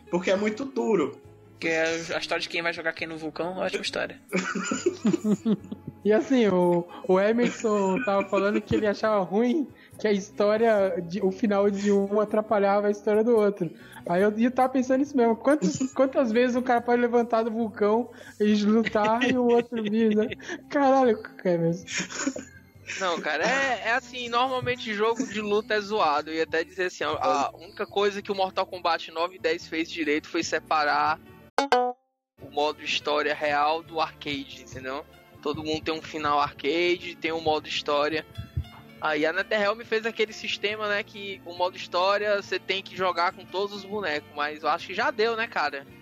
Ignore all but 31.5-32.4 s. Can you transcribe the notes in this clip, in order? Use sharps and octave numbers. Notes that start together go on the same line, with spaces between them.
C#4
B3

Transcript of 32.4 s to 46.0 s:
modo história real do arcade, entendeu? Todo mundo tem um final arcade, tem um modo história. Aí a NetherRealm fez aquele sistema, né, que o modo história você tem que jogar com todos os bonecos, mas eu acho que já deu, né, cara?